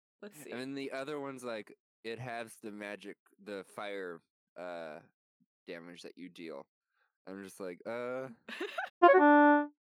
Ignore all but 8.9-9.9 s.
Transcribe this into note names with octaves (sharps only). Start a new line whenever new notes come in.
F4
C#5
F#4
D4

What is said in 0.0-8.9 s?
Let's see. And then the other one's like it has the magic, the fire uh damage that you deal. I'm just like, uh,